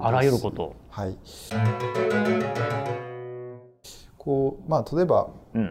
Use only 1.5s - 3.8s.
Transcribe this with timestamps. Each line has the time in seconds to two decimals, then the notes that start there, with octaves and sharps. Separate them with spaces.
1.51 A2
1.65 B2
1.80 B2
1.95 F#3 A3
2.10 G#3 B3
2.25 F#3 A3
2.40 C#3
2.55 B2 D3
2.70 C#3
2.86 B2